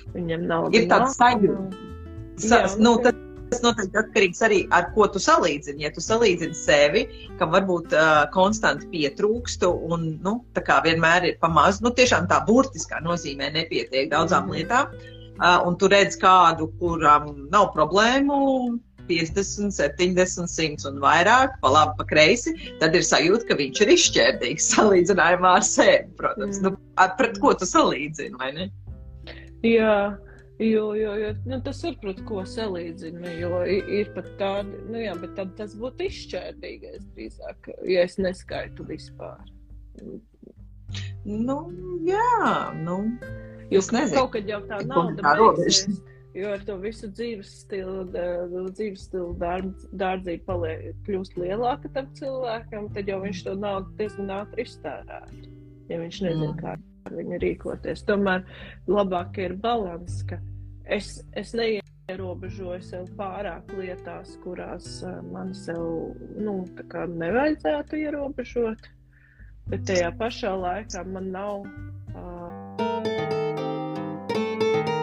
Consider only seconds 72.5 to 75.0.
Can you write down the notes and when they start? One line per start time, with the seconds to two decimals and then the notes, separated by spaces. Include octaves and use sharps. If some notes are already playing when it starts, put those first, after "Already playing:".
Already playing: G2
72.79 A3 A#4
73.05 A4
73.18 D#3
73.31 A4
73.57 C4 G4
73.95 G2
74.29 A#4
74.35 A3 A4
74.60 A4
74.74 D#3
74.87 A#4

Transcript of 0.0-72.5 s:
Viņam nav ir tāds sajūta. Sa, nu, tad... Tas noteikti atkarīgs arī no ar ko tu salīdzini. Ja tu salīdzini sevi, kam varbūt uh, konstanti pietrūkstu un nu, tā kā vienmēr ir pamazs, nu tiešām tā burtiskā nozīmē nepietiek daudzām mm. lietām. Uh, un tu redz kādu, kuram nav problēmu 50, 70, 100 un vairāk, pa labi, pa kreisi, tad ir sajūta, ka viņš ir izšķērdīgs salīdzinājumā ar sevi. Protams, mm. nu, ar, pret ko tu salīdzini, vai ne? Jā. Jo, jo, jo nu, tas ir pret ko salīdzina. Jo ir, pat tādi, nu jā, bet tad tas būtu izšķērdīgais drīzāk, ja es neskaitu vispār. Nu, jā, nu. Jūs nezinu, kaut kad jau tā nauda beigsies. Jo ar to visu dzīves stilu, dzīves stilu dārd, dārdzību paliek, kļūst lielāka tam cilvēkam, tad jau viņš to naudu diezgan ātri iztērētu, ja viņš nezina, mm. kā ar viņu rīkoties. Tomēr labāk ir balans, ka es, es neierobežoju sev pārāk lietās, kurās man sev, nu, nevajadzētu ierobežot, bet tajā pašā laikā man nav